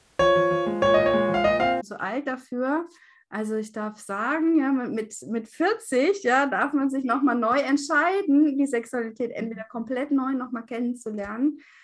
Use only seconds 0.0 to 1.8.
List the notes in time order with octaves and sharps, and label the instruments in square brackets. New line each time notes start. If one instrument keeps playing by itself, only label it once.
[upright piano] F3 [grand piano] C#5
[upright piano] F3
F3
G#3
[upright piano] A#2 [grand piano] C#5
[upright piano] A#2 [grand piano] D#5
[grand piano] C#5
[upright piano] G#3
F3
[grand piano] F5
[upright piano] A#2 [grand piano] D#5
[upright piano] C4 [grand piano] F5